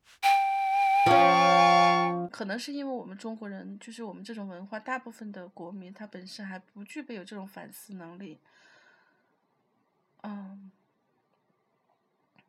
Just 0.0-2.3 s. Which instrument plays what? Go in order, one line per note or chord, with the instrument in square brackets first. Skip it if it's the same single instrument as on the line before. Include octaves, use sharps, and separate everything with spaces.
[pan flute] G5
[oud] F3 C#4 [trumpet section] F5 A5 C#6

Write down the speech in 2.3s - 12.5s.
可能是因为我们中国人，就是我们这种文化，大部分的国民他本身还不具备有这种反思能力。嗯，